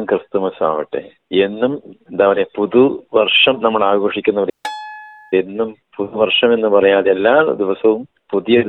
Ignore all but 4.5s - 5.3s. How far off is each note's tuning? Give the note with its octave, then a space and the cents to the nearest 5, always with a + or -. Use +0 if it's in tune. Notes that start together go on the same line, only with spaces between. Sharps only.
G#5 +45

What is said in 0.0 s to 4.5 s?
ക്രിസ്തുമസ് ആവട്ടെ എന്നും എന്താ പറയാ പുതുവർഷം നമ്മൾ ആഘോഷിക്കുന്നവർ